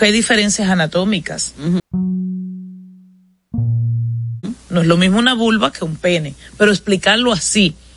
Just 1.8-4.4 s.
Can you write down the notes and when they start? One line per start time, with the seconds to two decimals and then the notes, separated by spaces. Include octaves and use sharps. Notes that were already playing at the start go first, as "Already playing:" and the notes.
1.94 F#3
3.54 A#2 A#3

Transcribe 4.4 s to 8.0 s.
No es lo mismo una vulva que un pene, pero explicarlo así.